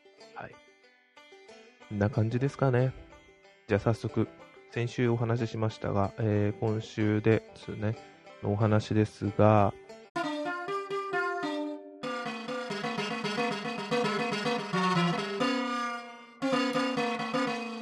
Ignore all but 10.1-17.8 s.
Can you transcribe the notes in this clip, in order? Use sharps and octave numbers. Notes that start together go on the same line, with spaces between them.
E4
D4
F4
G4
G4
F4
D4
A#3
A3
A#3
G3
A3
G3
A3
G3
A3
G3
A3
G3
A3
G3
A3
G3
A3
G3
F3
E3
A3
G3
A#3
C4
A#3
A#3
A3
A3
A#3
A3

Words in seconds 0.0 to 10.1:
はい。こんな感じですかね。じゃあ早速、先週お話ししましたが、えー、今週ですね、のお話ですが、